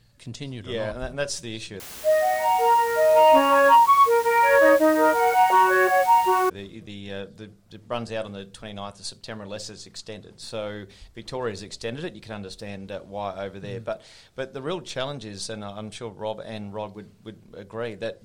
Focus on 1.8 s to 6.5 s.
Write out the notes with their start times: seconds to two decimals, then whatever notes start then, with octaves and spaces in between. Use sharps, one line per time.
2.04 D#5
2.22 F#5
2.40 A#5
2.59 A#4
2.77 A#4
2.95 D#5
3.14 A#5
3.32 C#4
3.50 C#5
3.68 A#5
3.87 C#6
4.05 A#4
4.24 A#4
4.42 C#5
4.60 D#4
4.78 D#4
4.97 A#4
5.15 F#5
5.33 A#5
5.52 F#4
5.70 C#5
5.89 F#5
6.06 A#5
6.25 F#4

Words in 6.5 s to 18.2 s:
The, the, uh, the, it runs out on the 29th of September unless it's extended. So Victoria's extended it. You can understand uh, why over there. Mm. But but the real challenge is, and I'm sure Rob and Rod would, would agree, that